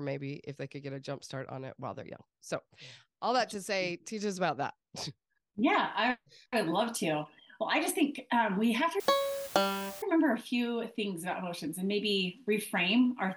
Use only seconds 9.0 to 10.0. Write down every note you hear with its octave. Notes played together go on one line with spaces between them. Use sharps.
C#5
G3